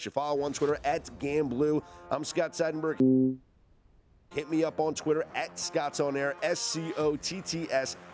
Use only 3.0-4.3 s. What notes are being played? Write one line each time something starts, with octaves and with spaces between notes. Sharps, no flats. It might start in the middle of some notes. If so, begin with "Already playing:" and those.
Already playing: C3